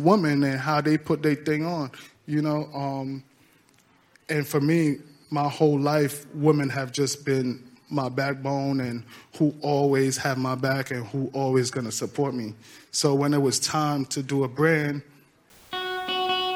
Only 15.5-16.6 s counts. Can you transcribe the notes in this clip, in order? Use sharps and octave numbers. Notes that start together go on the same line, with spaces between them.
F#4
F#4
F#4